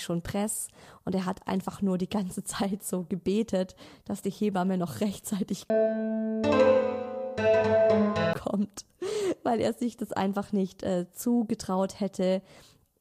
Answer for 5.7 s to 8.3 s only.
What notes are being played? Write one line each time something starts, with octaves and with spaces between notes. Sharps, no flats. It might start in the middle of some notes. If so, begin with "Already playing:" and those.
Already playing: A3
D4
C4
B3
A3
B3
A3
G#3
E3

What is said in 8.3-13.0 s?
kommt, weil er sich das einfach nicht äh, zugetraut hätte,